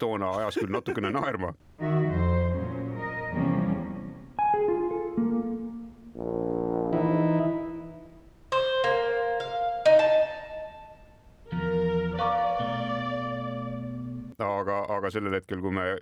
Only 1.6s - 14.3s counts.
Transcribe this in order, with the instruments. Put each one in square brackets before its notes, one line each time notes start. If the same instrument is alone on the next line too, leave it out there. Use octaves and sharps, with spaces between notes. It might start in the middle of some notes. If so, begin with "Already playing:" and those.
[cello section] D#3 F#4 E5
F2 C5
A#2 F#3 C#4
A#4 D#5
E2 C3 F3 G3 A#3 C#4
[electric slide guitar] G#5
G#4
F4
A4
A#3
[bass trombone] A#1
[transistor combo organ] E3 D#4 E4
[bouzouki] C5
A#3
F5
D#4
A5
[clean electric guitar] E2 F3 [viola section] A#4
[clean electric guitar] B4 A#5 [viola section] D5 [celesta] F5 C#6 D6
[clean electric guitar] B2 A3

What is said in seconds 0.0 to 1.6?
toona ajas küll natukene naerma,